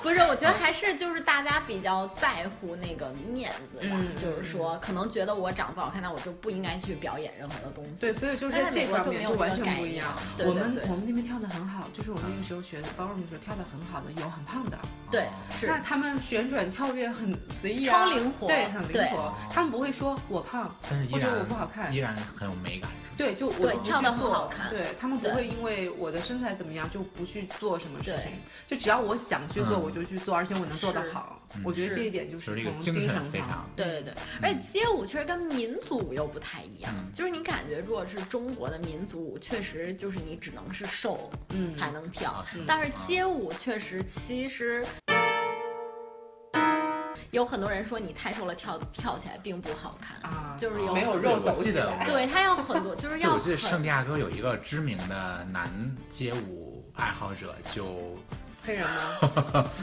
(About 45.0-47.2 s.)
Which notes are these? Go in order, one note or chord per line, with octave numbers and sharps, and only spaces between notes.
A#3 A4 D5
B3 D#4 E4